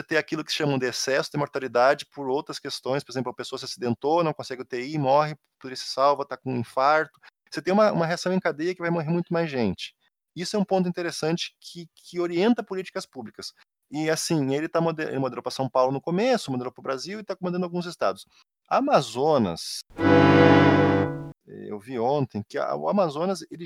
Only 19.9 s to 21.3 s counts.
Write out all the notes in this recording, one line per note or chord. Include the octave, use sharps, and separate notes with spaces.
G2 D3 E3 C#4 E4 B4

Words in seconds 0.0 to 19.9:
tem aquilo que chamam de excesso de mortalidade por outras questões, por exemplo, a pessoa se acidentou, não consegue UTI, morre, por isso salva, está com um infarto. Você tem uma, uma reação em cadeia que vai morrer muito mais gente. Isso é um ponto interessante que, que orienta políticas públicas. E assim, ele, tá model, ele modelou para São Paulo no começo, modelou para o Brasil e está comandando alguns estados. Amazonas,